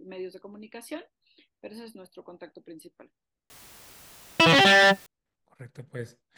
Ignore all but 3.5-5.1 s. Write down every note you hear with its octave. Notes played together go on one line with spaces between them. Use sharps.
E4
E3
C#4
G4
G3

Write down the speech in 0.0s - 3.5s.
medios de comunicación, pero ese es nuestro contacto principal.